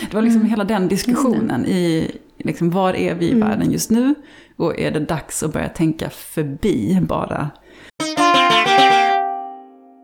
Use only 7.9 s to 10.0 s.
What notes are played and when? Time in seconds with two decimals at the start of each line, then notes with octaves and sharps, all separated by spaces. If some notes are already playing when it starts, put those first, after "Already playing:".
8.00 D#4
8.17 D4 F4
8.34 C4
8.50 A3
8.66 A#3 G4
8.78 C4
8.90 A#3